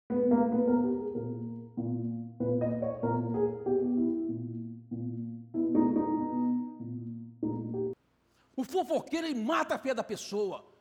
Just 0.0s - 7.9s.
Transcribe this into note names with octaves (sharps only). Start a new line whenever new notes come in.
B3
A#3
B2 B3
A#4
G4
G#4
A#2 A#4
A#2
A#2 B4
D#5
C#5
A#2 A#4
G#4
B2 G4
E4
A#2
A#2
B2 E4
D#4
D#4
B2
A#2
A#2 D#4
G4